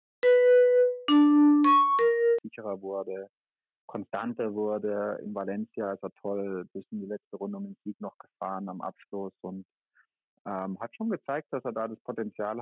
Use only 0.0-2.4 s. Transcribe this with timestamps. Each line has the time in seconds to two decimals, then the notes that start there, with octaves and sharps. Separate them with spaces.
0.23 B4
1.08 D4
1.64 C#6
1.99 A#4